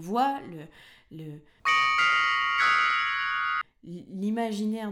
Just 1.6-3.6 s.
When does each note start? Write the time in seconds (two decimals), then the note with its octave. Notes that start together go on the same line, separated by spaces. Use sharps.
1.65 C#6 D#6 A#6 C#7 D7 F#7
1.98 D#6 F6 B6 C7 F7
2.58 D#6 E6 F#6 G#6 B6 C#7